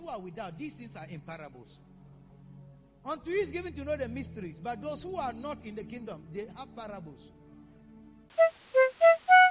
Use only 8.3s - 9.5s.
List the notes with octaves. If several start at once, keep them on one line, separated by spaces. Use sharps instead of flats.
E5
C5
E5
F#5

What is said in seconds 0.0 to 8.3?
who are without, these things are in parables. Unto you is given to know the mysteries, but those who are not in the kingdom, they have parables.